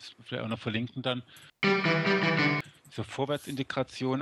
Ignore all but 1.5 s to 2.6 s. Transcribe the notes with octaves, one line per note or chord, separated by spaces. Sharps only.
G3
E3
G3
E3
D3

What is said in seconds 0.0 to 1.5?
vielleicht auch noch verlinken dann,